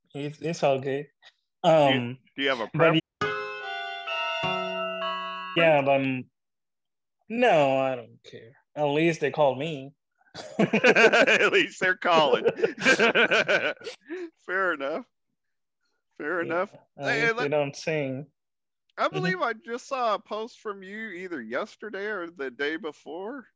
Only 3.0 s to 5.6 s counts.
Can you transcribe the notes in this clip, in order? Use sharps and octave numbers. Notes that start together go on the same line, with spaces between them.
G#4 C5 E6 F#6
G4 F5
E5 F5 A#5 E6 E7 F7
F#3
B5 C#6 G#6 F#7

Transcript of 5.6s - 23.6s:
but yeah, but um, no, I don't care. At least they call me. At least they're calling. Fair enough. Fair enough. At Hey, they don't sing. I believe I just saw a post from you either yesterday or the day before.